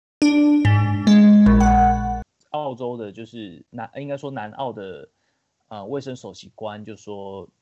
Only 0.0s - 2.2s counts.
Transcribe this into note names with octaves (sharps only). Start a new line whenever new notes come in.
D4
G#2
G#3
A#1
F#5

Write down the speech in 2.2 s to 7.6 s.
澳洲的，就是南应该说南澳的啊卫生首席官就说